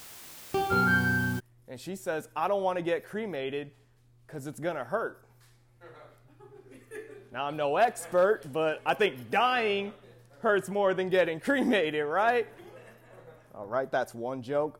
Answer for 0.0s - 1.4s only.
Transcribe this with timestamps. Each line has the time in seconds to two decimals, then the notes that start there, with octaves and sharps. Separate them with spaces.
0.54 G4
0.70 F#2 B2 F6
0.87 G6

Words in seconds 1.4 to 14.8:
And she says, I don't want to get cremated because it's going to hurt. Now, I'm no expert, but I think dying hurts more than getting cremated, right? All right, that's one joke.